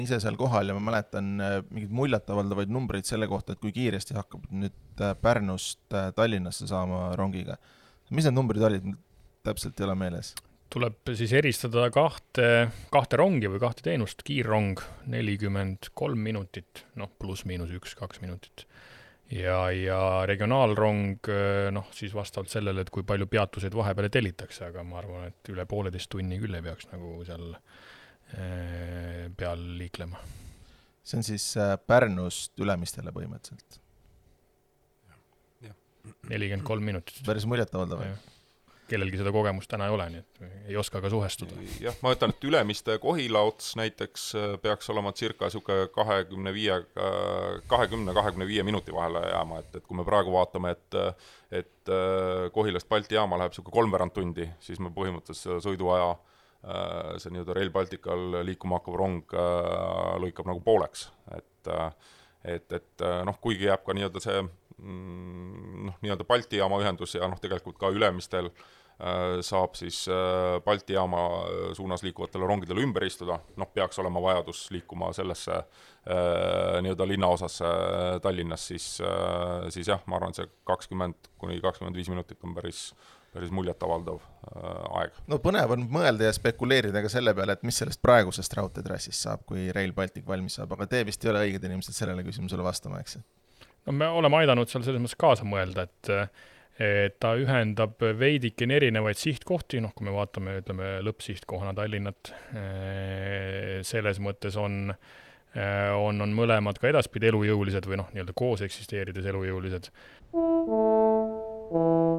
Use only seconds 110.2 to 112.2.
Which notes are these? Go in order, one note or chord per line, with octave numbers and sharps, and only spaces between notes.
E4
A3
E3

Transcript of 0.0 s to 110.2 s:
ise seal kohal ja ma mäletan äh, mingeid muljetavaldavaid numbreid selle kohta, et kui kiiresti hakkab nüüd äh, Pärnust Tallinnasse saama rongiga. mis need numbrid olid, täpselt ei ole meeles? tuleb siis eristada kahte, kahte rongi või kahte teenust, kiirrong nelikümmend kolm minutit, noh, pluss-miinus üks-kaks minutit. Ja, ja regionaalrong noh, siis vastavalt sellele, et kui palju peatuseid vahepeale tellitakse, aga ma arvan, et üle pooleteist tunni küll ei peaks nagu seal eh, peal liiklema. see on siis äh, Pärnust Ülemistele põhimõtteliselt? nelikümmend kolm minutit. päris muljetavaldav kellelgi seda kogemust täna ei ole, nii et ei oska ka suhestuda. jah, ma ütlen, et Ülemiste Kohila ots näiteks äh, peaks olema circa niisugune kahekümne viie, äh, kahekümne, kahekümne viie minuti vahele jääma, et, et kui me praegu vaatame, et et äh, Kohilast Balti jaama läheb niisugune kolmveerand tundi, siis me põhimõtteliselt sõiduaja see nii-öelda Rail Baltical liikuma hakkav rong lõikab nagu pooleks, et et, et noh, kuigi jääb ka nii-öelda see mm, noh, nii-öelda Balti jaama ühendus ja noh, tegelikult ka Ülemistel Äh, saab siis äh, Balti jaama äh, suunas liikuvatele rongidele ümber istuda, noh, peaks olema vajadus liikuma sellesse nii-öelda linnaosasse Tallinnas, siis, siis jah, ma arvan, see kakskümmend kuni kakskümmend viis minutit on päris, päris muljetavaldav aeg. no põnev on mõelda ja spekuleerida ka selle peale, et mis sellest praegusest raudteetrassist saab, kui Rail Baltic valmis saab, aga te vist ei ole õiged inimesed sellele küsimusele vastama, eks? no me oleme aidanud seal selles mõttes kaasa mõelda, et ta ühendab veidikene erinevaid sihtkohti, noh, kui me vaatame, ütleme, lõppsihtkohana Tallinnat, eh, selles mõttes on, eh, on, on mõlemad ka edaspidi elujõulised või noh, nii-öelda koos eksisteerides elujõulised.